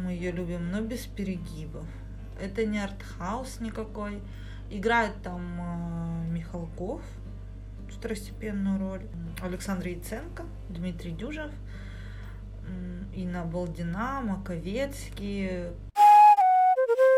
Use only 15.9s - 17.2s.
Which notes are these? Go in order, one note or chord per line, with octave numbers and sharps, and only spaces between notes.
G#5
G#5
F#5
C5
A#4
C5